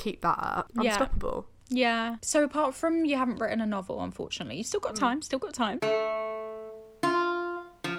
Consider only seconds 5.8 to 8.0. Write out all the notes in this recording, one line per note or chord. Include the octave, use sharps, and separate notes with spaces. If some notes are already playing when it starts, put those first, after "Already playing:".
A3
F4
F3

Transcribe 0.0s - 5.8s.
keep that up, Yeah. unstoppable. Yeah. So apart from you haven't written a novel, unfortunately, you've still got Mm. time. Still got time.